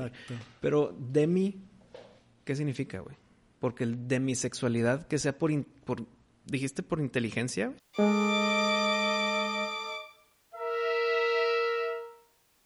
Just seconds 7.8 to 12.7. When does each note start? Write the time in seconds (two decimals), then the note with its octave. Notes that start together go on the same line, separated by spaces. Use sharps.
7.99 G#3 A4 D#5 D6
10.54 A#4 E5